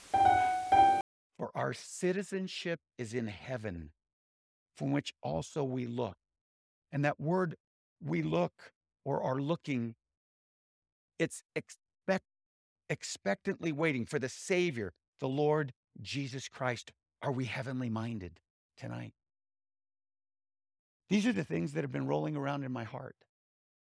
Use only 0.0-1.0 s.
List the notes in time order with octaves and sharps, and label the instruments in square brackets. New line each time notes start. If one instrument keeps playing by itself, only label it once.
[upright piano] G5
F#5
G5